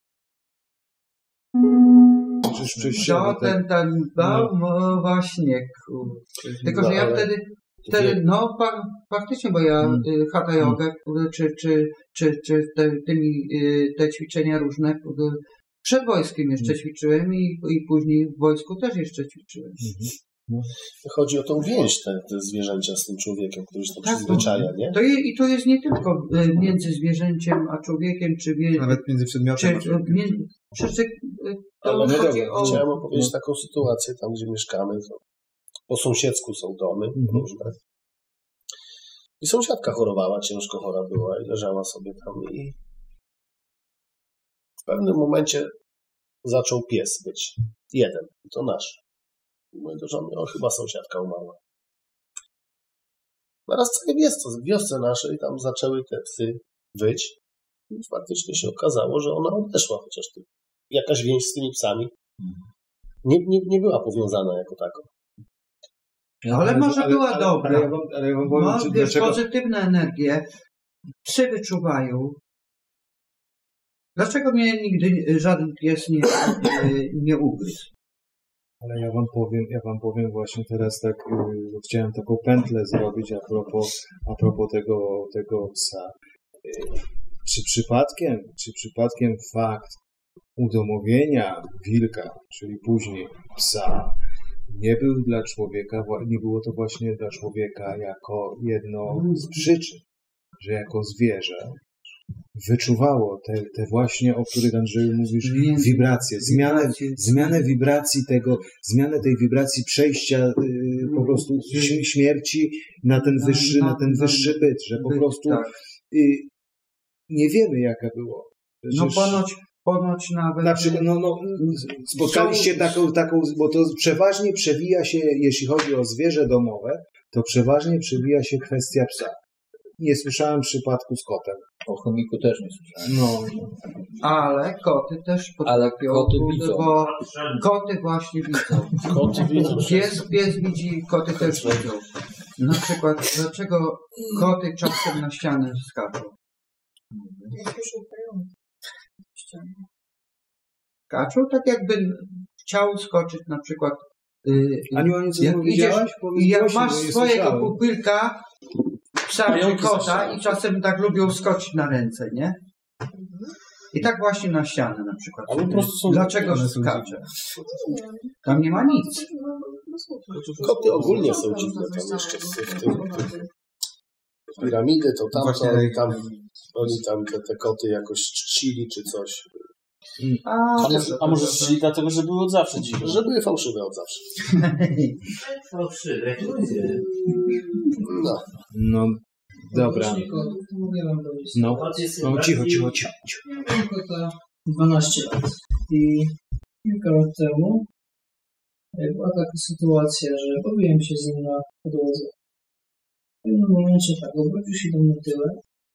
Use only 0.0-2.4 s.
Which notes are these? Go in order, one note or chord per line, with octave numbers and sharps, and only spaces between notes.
B3
G#4
B3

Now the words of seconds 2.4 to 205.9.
Już przejściowy, To tak? ten, ten, no, no właśnie, kurczę. Tylko, że ja ale- wtedy, wtedy, no fa, faktycznie, bo ja Mm. y, hatha jogę, kurde, czy, czy, czy, czy te, tymi, y, te ćwiczenia różne, przed wojskiem jeszcze Mm. ćwiczyłem i, i później w wojsku też jeszcze ćwiczyłem. Chodzi o tą więź te, te zwierzęcia z tym człowiekiem, który się to Tak, przyzwyczaja, nie? To je, I to jest nie tylko y, między zwierzęciem a człowiekiem, czy, wie, Nawet między czy, przedmiotem a czy, człowiekiem. między, czy, czy y, to Ale no chodzi dobra, o... chciałem opowiedzieć taką sytuację tam, gdzie mieszkamy. To po sąsiedzku są domy różne. I sąsiadka chorowała, ciężko chora była i leżała sobie tam i w pewnym momencie zaczął pies być. Jeden. To nasz. Mówię do żony, o chyba sąsiadka umarła. Zaraz cały wiosce, w wiosce naszej tam zaczęły te psy wyć. I faktycznie się okazało, że ona odeszła, chociaż ty- jakaś więź z tymi psami nie, nie, nie była powiązana jako tako. Ale może była ale, dobra. Ale ale ja powiem, No, wiesz, dlaczego, pozytywne energie psy wyczuwają. Dlaczego mnie nigdy żaden pies nie, nie, nie ugryzł? Ale ja wam powiem, ja wam powiem właśnie teraz tak, yy, chciałem taką pętlę zrobić a propos, a propos tego, tego psa. Yy, Czy przypadkiem, czy przypadkiem fakt udomowienia wilka, czyli później psa, nie był dla człowieka, nie było to właśnie dla człowieka jako jedno z przyczyn, że jako zwierzę wyczuwało te, te właśnie, o których Andrzeju mówisz, wibracje, zmianę, zmianę wibracji tego, zmianę tej wibracji przejścia y, po prostu ś- śmierci na ten wyższy, na- ten wyższy byt, że po prostu tak. y, nie wiemy jaka było. No Przecież- ponoć, ponoć nawet... na przykład, no, no, spotkaliście taką, taką, bo to przeważnie przewija się, jeśli chodzi o zwierzę domowe, to przeważnie przewija się kwestia psa. Nie słyszałem przypadku z kotem. O chomiku też nie słyszałem. No, Ale koty też Ale potrafią, koty widzą. bo koty właśnie widzą. Koty widzą Pies, pies widzi, koty też widzą. Na przykład, dlaczego koty czasem na ścianę skaczą? Skaczą tak jakby chciał skoczyć na przykład yy, Aniu, Aniu, co jak powiedziałaś? idziesz Powiedz i jak głośno, masz bo nie swojego słyszałem. pupylka, psa czy kota i czasem tak lubią skoczyć na ręce, nie? I tak właśnie na ścianę na przykład. Ale po prostu są- Dlaczego są skacze? Tam nie ma nic. Koty ogólnie są dziwne, tam jeszcze w, w tym, piramidy, to tamto, oni tam, oni tam te, te koty jakoś czcili czy coś. A, A może, a może czcili dlatego, że były od zawsze dziwne? Że były fałszywe od zawsze. Fałszywe, ludzie. No. No, dobra. No, no cicho, cicho, cicho. cicho. Miałem kota 12 lat i kilka lat temu była taka sytuacja, że pobiłem się z nim na podłodze. W pewnym momencie tak, obrócił się do mnie tyłem,